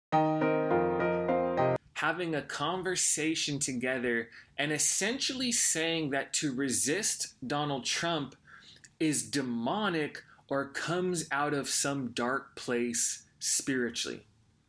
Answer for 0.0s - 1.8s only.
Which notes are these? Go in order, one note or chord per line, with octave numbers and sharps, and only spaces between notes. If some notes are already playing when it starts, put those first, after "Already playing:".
D#3 D#5 G5
C4 A#4 D#5
F2 F4 A#4
F3 A#4 D#5
C4 C5 F5
C3 D#5 G5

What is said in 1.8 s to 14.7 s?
having a conversation together and essentially saying that to resist Donald Trump is demonic or comes out of some dark place spiritually.